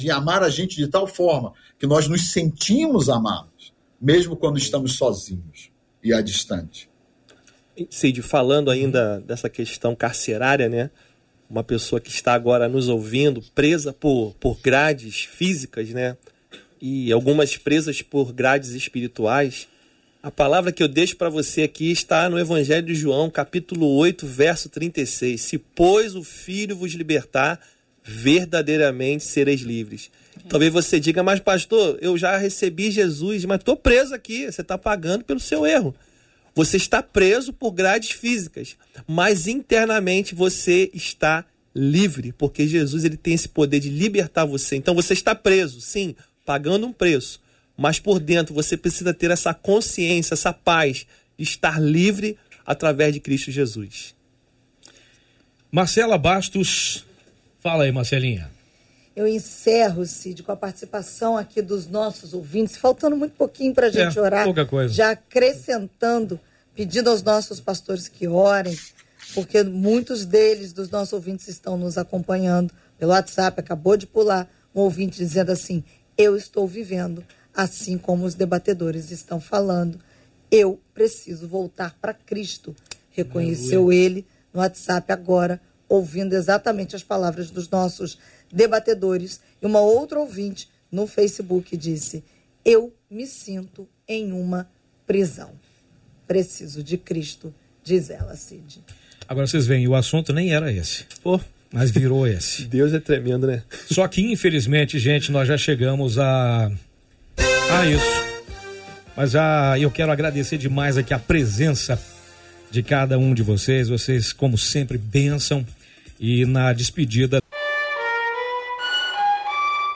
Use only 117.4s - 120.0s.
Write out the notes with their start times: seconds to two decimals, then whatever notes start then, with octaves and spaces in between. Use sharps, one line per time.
117.54 D5
117.98 A#4
118.35 B4
118.80 F#6
119.16 G#5
119.49 D6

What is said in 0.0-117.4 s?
de amar a gente de tal forma que nós nos sentimos amados, mesmo quando estamos sozinhos e à distante. Cid, falando ainda dessa questão carcerária, né? Uma pessoa que está agora nos ouvindo, presa por, por grades físicas, né? E algumas presas por grades espirituais. A palavra que eu deixo para você aqui está no Evangelho de João, capítulo 8, verso 36. Se, pois, o Filho vos libertar, verdadeiramente sereis livres. Talvez você diga, mas pastor, eu já recebi Jesus, mas estou preso aqui. Você está pagando pelo seu erro. Você está preso por grades físicas, mas internamente você está livre, porque Jesus ele tem esse poder de libertar você. Então você está preso, sim, pagando um preço, mas por dentro você precisa ter essa consciência, essa paz de estar livre através de Cristo Jesus. Marcela Bastos, fala aí, Marcelinha. Eu encerro, Cid, com a participação aqui dos nossos ouvintes, faltando muito pouquinho para a gente é, orar. Pouca coisa. Já acrescentando pedindo aos nossos pastores que orem, porque muitos deles, dos nossos ouvintes, estão nos acompanhando pelo WhatsApp. Acabou de pular um ouvinte dizendo assim: Eu estou vivendo assim como os debatedores estão falando. Eu preciso voltar para Cristo. Reconheceu Aleluia. ele no WhatsApp agora, ouvindo exatamente as palavras dos nossos debatedores. E uma outra ouvinte no Facebook disse: Eu me sinto em uma prisão. Preciso de Cristo, diz ela, Cid. Agora vocês veem, o assunto nem era esse. Pô, mas virou esse. Deus é tremendo, né? Só que, infelizmente, gente, nós já chegamos a. a isso. Mas ah, eu quero agradecer demais aqui a presença de cada um de vocês. Vocês, como sempre, bênção. E na despedida,